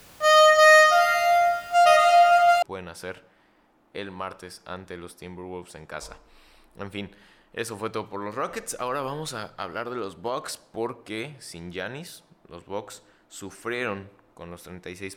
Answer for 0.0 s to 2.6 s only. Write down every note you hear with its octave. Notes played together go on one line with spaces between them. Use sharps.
D#5
D#5
F5
F5
D#5
F5
F5
F5